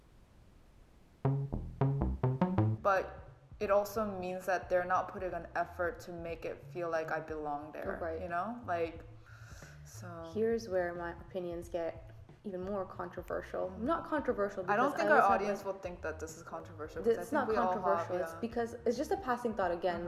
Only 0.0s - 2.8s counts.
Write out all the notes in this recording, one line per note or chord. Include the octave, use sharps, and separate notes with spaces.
C#3
E1
C#3
C2
C3
F#3
A2